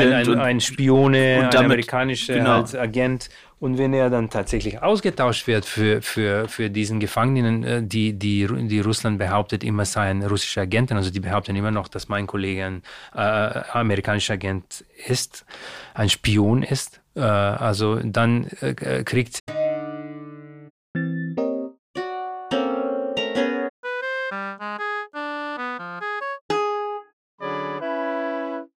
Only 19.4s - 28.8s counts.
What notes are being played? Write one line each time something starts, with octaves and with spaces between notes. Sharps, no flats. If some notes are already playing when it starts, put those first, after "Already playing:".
D3 D#4
E3 C4 A6
A#3 C4 G4 A#4 C#5 D#5
F#4 D5
A#3 C4 C#4 A4
A3 A#4 A#5
B3 C#4 G#4 A#4
B4
C5
G3
G#3
G#4
D4
B3
F3
G#4
C#5
G#4
D3 F#3 C#4 G#4 D5 B5
C#4 E4 B4